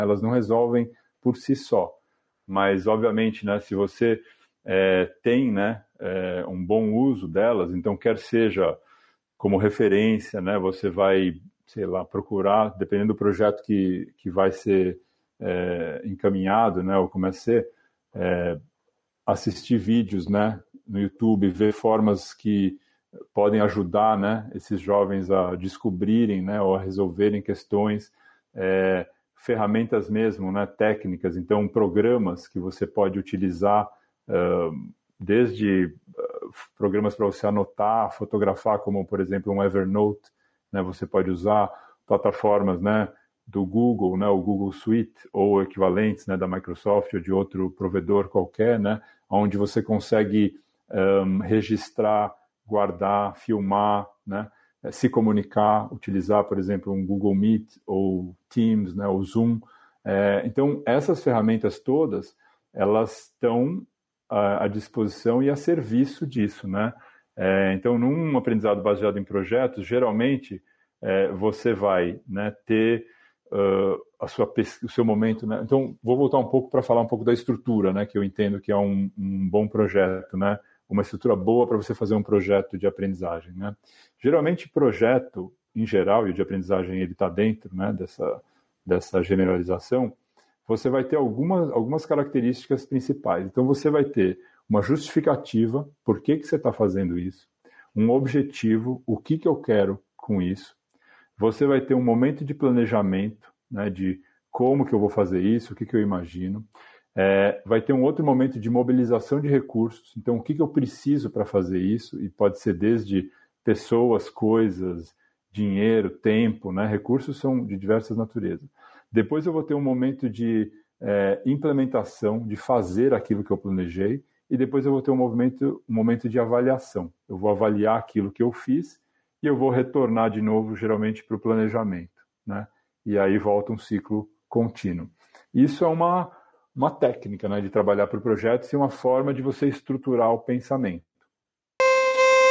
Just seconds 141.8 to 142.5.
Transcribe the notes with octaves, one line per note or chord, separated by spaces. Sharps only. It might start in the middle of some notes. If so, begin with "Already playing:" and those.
Already playing: C5
C5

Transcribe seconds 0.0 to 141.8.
elas não resolvem por si só. Mas, obviamente, né, se você é, tem né, é, um bom uso delas, então quer seja como referência, né, você vai sei lá, procurar, dependendo do projeto que, que vai ser é, encaminhado, né, ou como é ser, assistir vídeos, né, no YouTube, ver formas que podem ajudar, né, esses jovens a descobrirem, né, ou a resolverem questões, é, ferramentas mesmo, né, técnicas, então programas que você pode utilizar, uh, desde uh, programas para você anotar, fotografar, como por exemplo um Evernote, né? Você pode usar plataformas, né? do Google, né, o Google Suite ou equivalentes, né, da Microsoft ou de outro provedor qualquer, né, onde você consegue um, registrar, guardar, filmar, né, eh, se comunicar, utilizar, por exemplo, um Google Meet ou Teams, né, ou Zoom. É, então, essas ferramentas todas, elas estão à, à disposição e a serviço disso, né. É, então, num aprendizado baseado em projetos, geralmente é, você vai né, ter uh, a sua, o seu momento. Né? Então, vou voltar um pouco para falar um pouco da estrutura, né, que eu entendo que é um, um bom projeto, né? Uma estrutura boa para você fazer um projeto de aprendizagem. Né? Geralmente, projeto, em geral, e o de aprendizagem ele está dentro né, dessa, dessa generalização, você vai ter algumas, algumas características principais. Então, você vai ter uma justificativa, por que, que você está fazendo isso, um objetivo, o que, que eu quero com isso. Você vai ter um momento de planejamento, né, de como que eu vou fazer isso, o que, que eu imagino. É, vai ter um outro momento de mobilização de recursos. Então, o que, que eu preciso para fazer isso? E pode ser desde pessoas, coisas, dinheiro, tempo, né? Recursos são de diversas naturezas. Depois eu vou ter um momento de é, implementação, de fazer aquilo que eu planejei e depois eu vou ter um, movimento, um momento de avaliação. Eu vou avaliar aquilo que eu fiz e eu vou retornar de novo, geralmente, para o planejamento. Né? E aí volta um ciclo contínuo. Isso é uma, uma técnica né, de trabalhar por projetos e uma forma de você estruturar o pensamento.